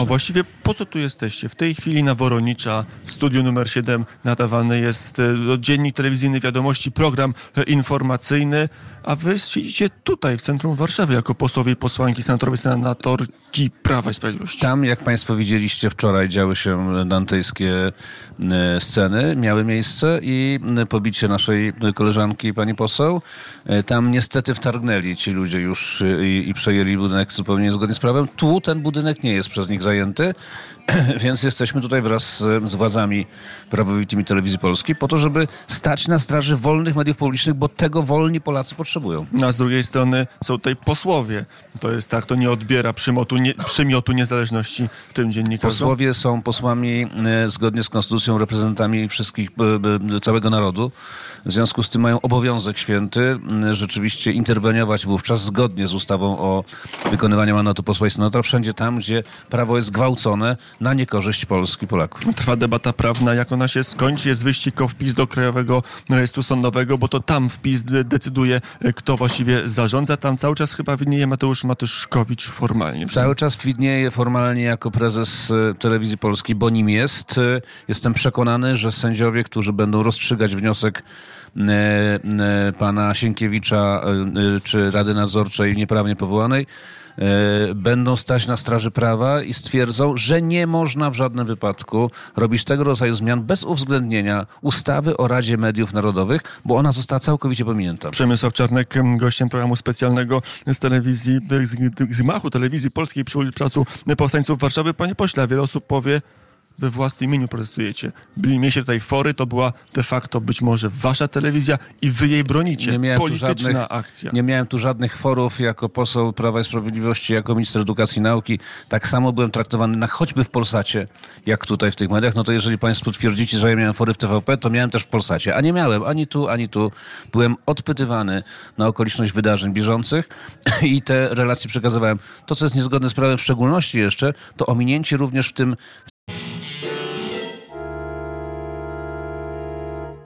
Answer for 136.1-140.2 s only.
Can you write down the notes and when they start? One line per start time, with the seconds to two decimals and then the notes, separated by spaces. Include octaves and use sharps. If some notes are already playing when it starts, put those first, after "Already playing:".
136.29 A#2 E3 F3 G#3
136.61 D3
136.83 D#3 F#3 G3 C#4 F4 A4
137.17 G#3 A3 F5
137.31 C4 A#4 E5 F5
137.70 D2 E4 F4 G#4 A#4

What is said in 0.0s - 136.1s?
A właściwie po co tu jesteście? W tej chwili na Woronicza, w studiu numer 7 nadawany jest dziennik telewizyjny Wiadomości, program e, informacyjny, a wy siedzicie tutaj w centrum Warszawy jako posłowie i posłanki, senatorowie, senatorki Prawa i Sprawiedliwości. Tam, jak państwo widzieliście wczoraj, działy się dantejskie e, sceny, miały miejsce i pobicie naszej koleżanki, pani poseł. Tam niestety wtargnęli ci ludzie już i, i przejęli budynek zupełnie niezgodnie z prawem. Tu ten budynek nie jest przez nich zajęty, więc jesteśmy tutaj wraz z, z władzami prawowitymi telewizji polskiej po to, żeby stać na straży wolnych mediów publicznych, bo tego wolni Polacy potrzebują. A z drugiej strony są tutaj posłowie. To jest tak, to nie odbiera przymiotu, nie, przymiotu niezależności w tym dziennikarzu. Posłowie są posłami e, zgodnie z konstytucją reprezentantami wszystkich, całego narodu. W związku z tym mają obowiązek święty rzeczywiście interweniować interweniować wówczas zgodnie z ustawą o wykonywaniu mandatu posła i senatora wszędzie tam, gdzie prawo jest gwałcone na niekorzyść Polski Polaków. Trwa debata prawna, jak ona się skończy. Jest wyścig o wpis do Krajowego Rejestru Sądowego, bo to tam wpis decyduje, kto właściwie zarządza. Tam cały czas chyba widnieje Mateusz Matyszkowicz formalnie. Cały czas widnieje formalnie jako prezes e, telewizji polskiej, bo nim jest. E, jestem przekonany, że sędziowie, którzy będą rozstrzygać wniosek E, e, pana Sienkiewicza e, czy Rady Nadzorczej nieprawnie powołanej będą stać na straży prawa i stwierdzą, że nie można w żadnym wypadku robić tego rodzaju zmian bez uwzględnienia ustawy o Radzie Mediów Narodowych, bo ona została całkowicie pominięta. Przemysław Czarnek, gościem programu specjalnego z telewizji, z, z Telewizji Polskiej przy ulicy Placu Powstańców Warszawy. Panie pośle, wiele osób powie, we własnym imieniu protestujecie. Byli mieliście tutaj fory, to była de facto być może wasza telewizja i wy jej bronicie. Nie miałem tu Polityczna żadnych- akcja. Nie miałem tu żadnych forów jako poseł Prawa i Sprawiedliwości, jako minister edukacji i nauki. Tak samo byłem traktowany na choćby w Polsacie, jak tutaj w tych mediach. No to jeżeli państwo twierdzicie, że ja miałem fory w TVP, to miałem też w Polsacie. A nie miałem ani tu, ani tu. Byłem odpytywany na okoliczność wydarzeń bieżących i te relacje przekazywałem. To, co jest niezgodne z prawem w szczególności jeszcze, to ominięcie również w tym, w